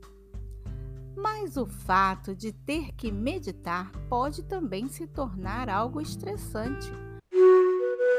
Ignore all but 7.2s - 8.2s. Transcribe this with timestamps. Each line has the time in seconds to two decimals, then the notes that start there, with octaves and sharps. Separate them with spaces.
7.33 F#4
7.80 B4
7.98 B4